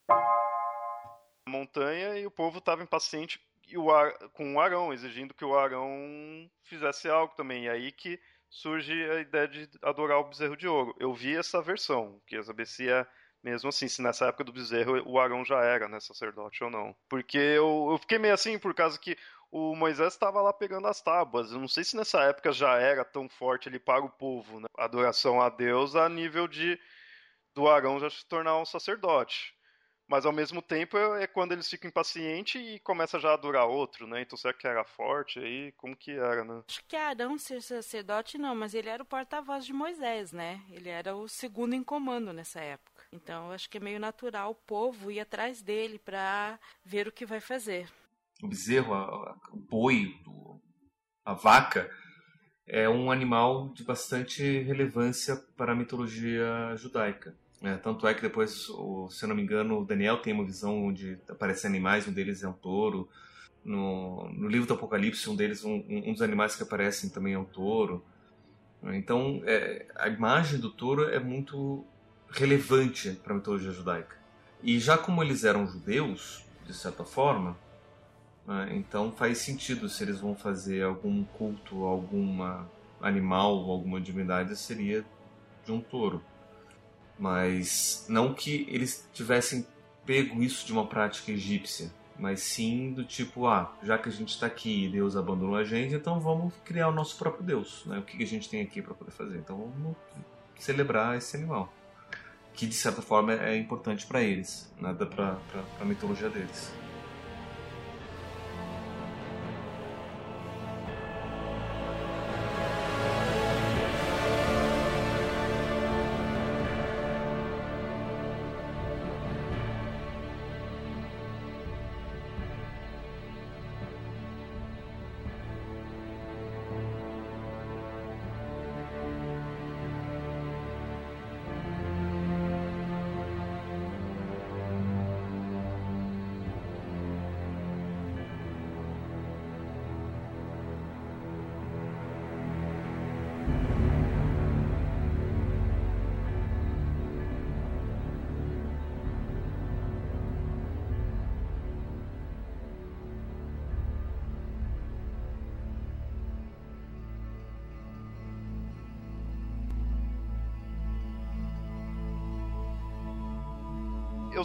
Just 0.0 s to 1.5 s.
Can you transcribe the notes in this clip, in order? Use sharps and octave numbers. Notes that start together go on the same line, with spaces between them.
D5 F5 G#5 C6 D#6